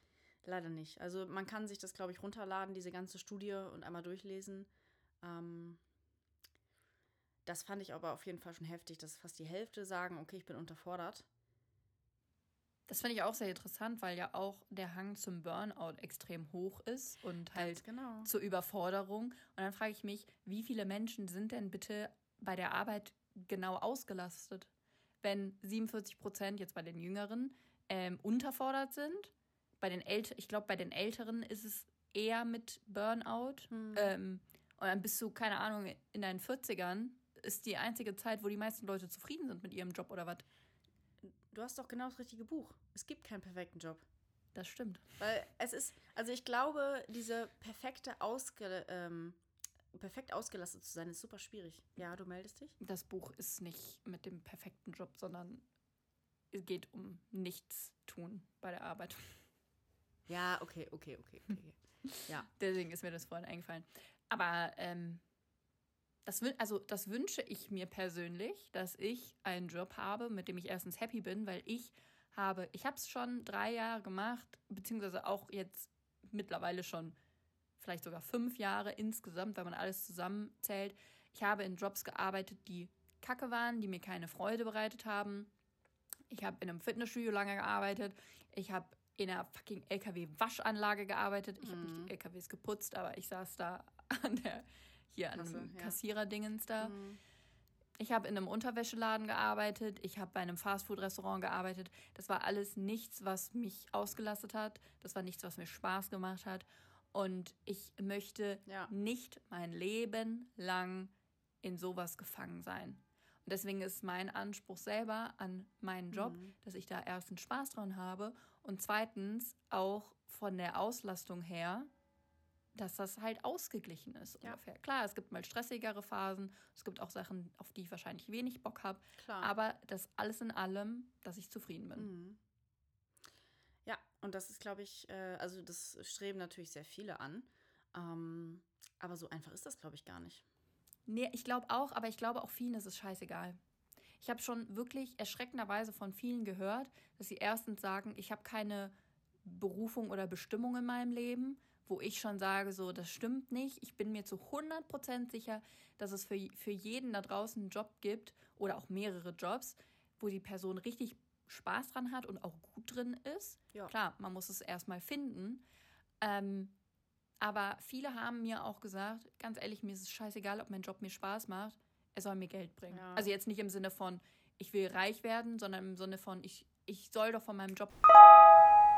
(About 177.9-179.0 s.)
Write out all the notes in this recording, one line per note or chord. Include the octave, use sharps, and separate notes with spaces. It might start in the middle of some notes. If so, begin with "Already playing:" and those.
D#6
E5
G#5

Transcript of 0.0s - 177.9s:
Leider nicht. Also man kann sich das, glaube ich, runterladen, diese ganze Studie und einmal durchlesen. Ähm, das fand ich aber auf jeden Fall schon heftig, dass fast die Hälfte sagen, okay, ich bin unterfordert. Das finde ich auch sehr interessant, weil ja auch der Hang zum Burnout extrem hoch ist und halt genau. zur Überforderung. Und dann frage ich mich, wie viele Menschen sind denn bitte bei der Arbeit genau ausgelastet? Wenn 47 Prozent jetzt bei den Jüngeren ähm, unterfordert sind bei den Älteren, ich glaube, bei den Älteren ist es eher mit Burnout. Hm. Ähm, und dann bist du, keine Ahnung, in deinen 40ern ist die einzige Zeit, wo die meisten Leute zufrieden sind mit ihrem Job oder was. Du hast doch genau das richtige Buch. Es gibt keinen perfekten Job. Das stimmt. Weil es ist, also ich glaube, diese perfekte Ausge, ähm, perfekt ausgelastet zu sein, ist super schwierig. Ja, du meldest dich? Das Buch ist nicht mit dem perfekten Job, sondern es geht um nichts tun bei der Arbeit. Ja, okay, okay, okay, okay. ja. Deswegen ist mir das vorhin eingefallen. Aber ähm, das, also, das wünsche ich mir persönlich, dass ich einen Job habe, mit dem ich erstens happy bin, weil ich habe, ich habe es schon drei Jahre gemacht, beziehungsweise auch jetzt mittlerweile schon vielleicht sogar fünf Jahre insgesamt, wenn man alles zusammenzählt. Ich habe in Jobs gearbeitet, die kacke waren, die mir keine Freude bereitet haben. Ich habe in einem Fitnessstudio lange gearbeitet. Ich habe in einer fucking LKW-Waschanlage gearbeitet. Ich mhm. habe nicht die LKWs geputzt, aber ich saß da an der, hier an Kasse, einem ja. Kassierer-Dingens da. Mhm. Ich habe in einem Unterwäscheladen gearbeitet, ich habe bei einem Fastfood-Restaurant gearbeitet. Das war alles nichts, was mich ausgelastet hat. Das war nichts, was mir Spaß gemacht hat. Und ich möchte ja. nicht mein Leben lang in sowas gefangen sein. Und deswegen ist mein Anspruch selber an meinen Job, mhm. dass ich da erstens Spaß dran habe und zweitens auch von der Auslastung her, dass das halt ausgeglichen ist ja. ungefähr. Klar, es gibt mal stressigere Phasen, es gibt auch Sachen, auf die ich wahrscheinlich wenig Bock habe, aber das alles in allem, dass ich zufrieden bin. Mhm. Ja, und das ist, glaube ich, äh, also das streben natürlich sehr viele an, ähm, aber so einfach ist das, glaube ich, gar nicht. Nee, ich glaube auch, aber ich glaube auch vielen ist es scheißegal. Ich habe schon wirklich erschreckenderweise von vielen gehört, dass sie erstens sagen, ich habe keine Berufung oder Bestimmung in meinem Leben, wo ich schon sage, so, das stimmt nicht. Ich bin mir zu 100% sicher, dass es für, für jeden da draußen einen Job gibt oder auch mehrere Jobs, wo die Person richtig Spaß dran hat und auch gut drin ist. Ja. Klar, man muss es erstmal finden. Ähm, aber viele haben mir auch gesagt, ganz ehrlich, mir ist es scheißegal, ob mein Job mir Spaß macht. Er soll mir Geld bringen. Ja. Also jetzt nicht im Sinne von, ich will reich werden, sondern im Sinne von, ich, ich soll doch von meinem Job